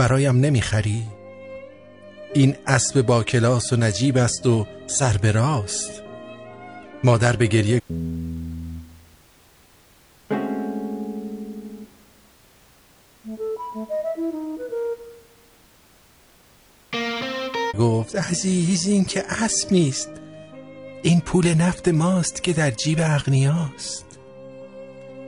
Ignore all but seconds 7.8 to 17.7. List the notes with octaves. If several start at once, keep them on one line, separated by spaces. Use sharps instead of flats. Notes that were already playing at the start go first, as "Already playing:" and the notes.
E2
G#3 A3 C4 C#4 F#4
A3
A4
B5
A3
D#5
E5
E4
D#4
B4
A#4
A#3
C4
A#4